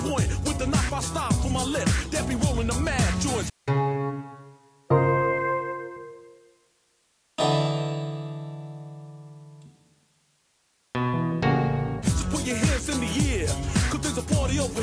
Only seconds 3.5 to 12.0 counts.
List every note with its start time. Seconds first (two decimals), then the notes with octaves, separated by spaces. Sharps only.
3.68 C#3
4.90 G1 C#3 F4 A#4 C5 D#5 C6
7.39 D3 E3 D#4
10.95 B2
11.14 E3
11.42 A1 C#3 A#3 F#4